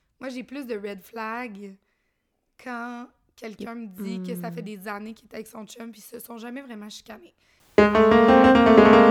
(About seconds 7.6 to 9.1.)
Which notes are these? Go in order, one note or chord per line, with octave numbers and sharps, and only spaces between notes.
G#3
A3
A#3
C4
C4
A#3
A3
G#3
A3
A#3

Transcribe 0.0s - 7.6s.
moi, j'ai plus de red flag quand quelqu'un me dit que ça fait Mm. des années qu'il est avec son chum puis ils se sont jamais vraiment chicanés.